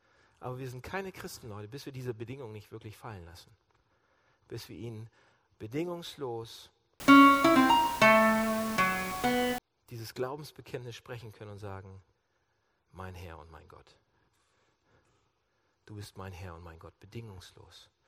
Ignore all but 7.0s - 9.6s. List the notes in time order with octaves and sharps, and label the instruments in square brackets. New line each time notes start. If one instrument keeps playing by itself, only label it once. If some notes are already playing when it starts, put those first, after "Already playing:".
[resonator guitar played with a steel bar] C#4
E4
C4
A#5
A3
F#3
B3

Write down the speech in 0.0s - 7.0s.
aber wir sind keine Christen, Leute, bis wir diese Bedingungen nicht wirklich fallen lassen. Bis wir ihnen bedingungslos